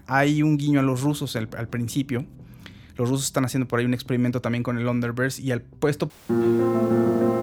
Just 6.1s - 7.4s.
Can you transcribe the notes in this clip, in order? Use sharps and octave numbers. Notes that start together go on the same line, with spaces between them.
A#2
A#2
C4
A3
A#2
A#2
C4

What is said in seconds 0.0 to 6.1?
Hay un guiño a los rusos al principio. Los rusos están haciendo por ahí un experimento también con el Underverse y el puesto